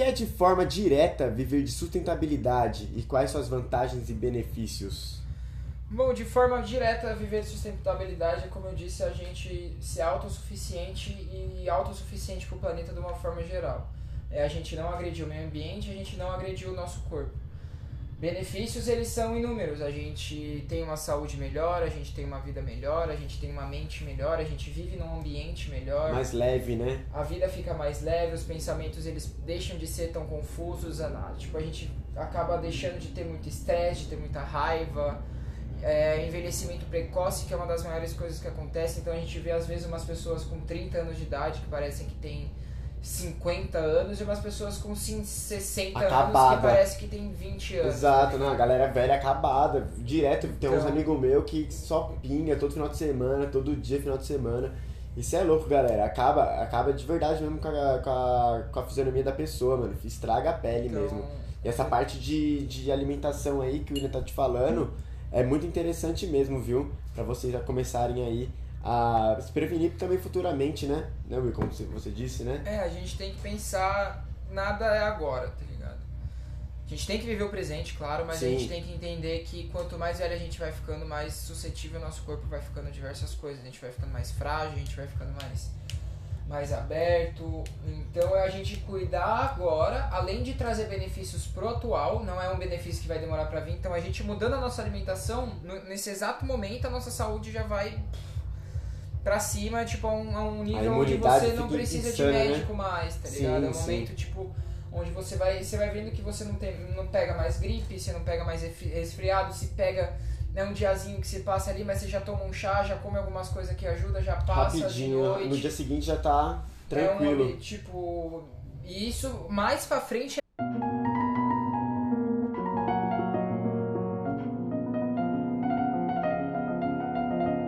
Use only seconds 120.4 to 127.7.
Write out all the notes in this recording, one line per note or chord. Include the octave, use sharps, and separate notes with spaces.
B2 F5
A#3
G#5
B2
B2 A#5
B5
B2 A#5
B2 B5
B2 A#5
B2
G#5
B2
B2
A#3
A#3
A#3
F#3 B5
A#5
A#2 G#5
F#3 F#5
F#3
F5
F#3
F#3 D#5
A#2
A#3
A#2
F#3
A#2
C#3 F5
B3
F3
C#3 D#5
B3
D#5
B3
F3 F5
C#3
B3
C#3 F#5
F5
C#3 F#5
F3
F3 F#5
F5
C#3 D#5
F5
C#3
B3 F5
F3 D#5
F5
C#3
B3 F#5
B3 F5
F3 D#5
F5
C#3 D#5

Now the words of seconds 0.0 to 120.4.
é de forma direta viver de sustentabilidade e quais suas vantagens e benefícios? Bom, de forma direta, viver de sustentabilidade é, como eu disse, a gente ser autossuficiente e autossuficiente para o planeta de uma forma geral. É a gente não agredir o meio ambiente, a gente não agredir o nosso corpo. Benefícios, eles são inúmeros. A gente tem uma saúde melhor, a gente tem uma vida melhor, a gente tem uma mente melhor, a gente vive num ambiente melhor. Mais leve, né? a vida fica mais leve, os pensamentos eles deixam de ser tão confusos, tipo, a gente acaba deixando de ter muito estresse, de ter muita raiva, é, envelhecimento precoce, que é uma das maiores coisas que acontece, então a gente vê às vezes umas pessoas com 30 anos de idade que parecem que tem 50 anos e umas pessoas com cin- 60 anos Acabada. que parece que tem 20 anos. Exato, não, a galera velha acabada, direto, tem uns Então. amigos meus que só pinga todo final de semana, todo dia, final de semana. Isso é louco, galera. Acaba, acaba de verdade mesmo com a, com a, com a fisionomia da pessoa, mano. Estraga a pele Então, mesmo. E essa parte de, de alimentação aí que o William tá te falando é muito interessante mesmo, viu? Pra vocês já começarem aí a se prevenir também futuramente, né? Né, Will? Como você- disse, né? É, a gente tem que pensar, nada é agora, tá ligado? A gente tem que viver o presente, claro, mas a Sim. gente tem que entender que quanto mais velho a gente vai ficando, mais suscetível o nosso corpo vai ficando a diversas coisas. A gente vai ficando mais frágil, a gente vai ficando mais, mais aberto. Então é a gente cuidar agora, além de trazer benefícios pro atual, não é um benefício que vai demorar pra vir. Então a gente mudando a nossa alimentação, nesse exato momento a nossa saúde já vai pra cima, tipo, a um, a um nível onde imunidade você não precisa insana, de né? médico mais, tá Sim, ligado? é um sim. momento, tipo, onde você vai, você vai vendo que você não, tem, não pega mais gripe, você não pega mais resfri- resfriado, se pega né, um diazinho que você passa ali, mas você já toma um chá, já come algumas coisas que ajuda, já passa Rapidinho, de noite. no dia seguinte já tá É um tranquilo. tipo, E isso mais pra frente